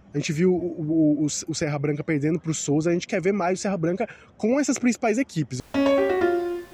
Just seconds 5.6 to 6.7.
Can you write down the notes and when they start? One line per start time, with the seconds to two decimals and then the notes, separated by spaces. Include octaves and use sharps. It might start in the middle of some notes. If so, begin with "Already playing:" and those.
5.74 C#4
5.86 C#5
5.98 G4
6.09 F#4
6.21 F4